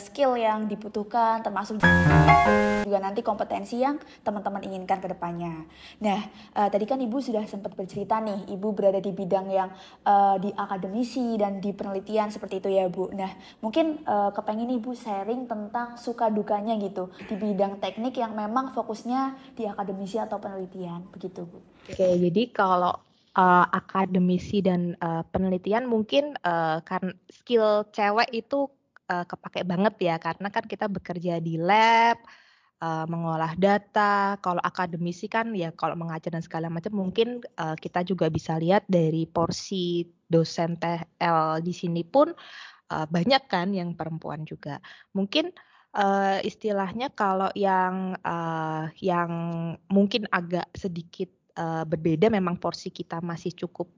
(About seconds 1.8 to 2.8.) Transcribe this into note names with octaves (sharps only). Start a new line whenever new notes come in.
F2 G#6
D#2 D3
F5 G#5 C#6 C7
G#3 C5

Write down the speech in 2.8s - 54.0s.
juga nanti kompetensi yang teman-teman inginkan ke depannya. Nah uh, tadi kan ibu sudah sempat bercerita nih, ibu berada di bidang yang uh, di akademisi dan di penelitian seperti itu ya bu. Nah mungkin uh, kepengen ibu saya sharing tentang suka dukanya gitu di bidang teknik yang memang fokusnya di akademisi atau penelitian begitu Bu. Oke, jadi kalau uh, akademisi dan uh, penelitian mungkin uh, kan skill cewek itu uh, kepake banget ya karena kan kita bekerja di lab uh, mengolah data. Kalau akademisi kan ya kalau mengajar dan segala macam mungkin uh, kita juga bisa lihat dari porsi dosen TL di sini pun uh, banyak kan yang perempuan juga. Mungkin uh, istilahnya kalau yang uh, yang mungkin agak sedikit uh, berbeda memang porsi kita masih cukup